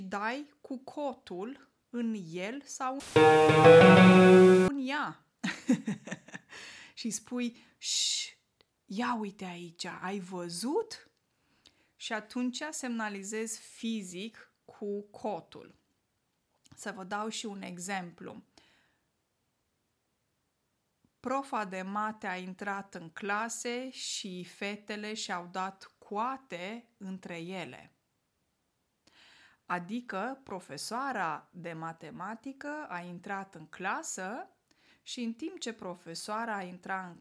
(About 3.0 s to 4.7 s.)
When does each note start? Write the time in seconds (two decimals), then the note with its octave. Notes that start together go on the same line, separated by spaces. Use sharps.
3.16 D#3
3.49 D#3
3.64 E3
3.81 F#3
3.97 F#3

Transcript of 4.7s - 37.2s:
în ea. și spui, ia uite aici, ai văzut? Și atunci semnalizezi fizic cu cotul. Să vă dau și un exemplu. Profa de mate a intrat în clase și fetele și-au dat coate între ele. Adică profesoara de matematică a intrat în clasă și în timp ce profesoara a intrat în